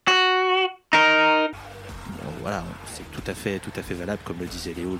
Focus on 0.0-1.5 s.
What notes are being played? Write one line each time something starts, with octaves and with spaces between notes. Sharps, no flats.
F#4
D#4 A#4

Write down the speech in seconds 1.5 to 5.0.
bon, voilà, c'est tout à fait, tout à fait valable, comme le disait Léo.